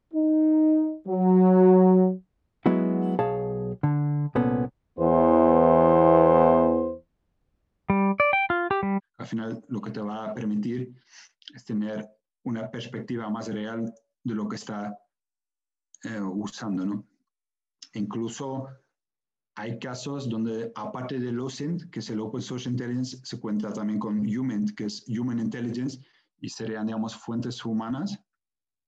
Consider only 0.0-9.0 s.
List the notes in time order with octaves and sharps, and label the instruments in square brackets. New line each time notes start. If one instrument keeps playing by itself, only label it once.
[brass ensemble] D#4
F#3
[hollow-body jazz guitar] F#3 G#3 B3 E4 F#4
B1 G#4 C#5 F5 A5
D3
C2 A#2 B3 C#4 A4
[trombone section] E2 E3 B3 C5
[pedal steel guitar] G3
D5
G5
F4
G4
G3